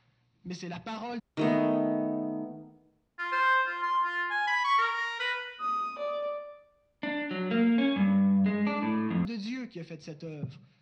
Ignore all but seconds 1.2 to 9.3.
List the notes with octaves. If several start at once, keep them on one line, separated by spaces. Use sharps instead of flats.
D#3 A3 B3
F4
C5
F4
C6
F4
G#5
B5
C#6
A#4
B4
D#6
D5
D4
F#3
A#3
C#4
G2
G#3
D4
A2
F2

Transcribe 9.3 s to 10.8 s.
de Dieu qui a fait cette œuvre.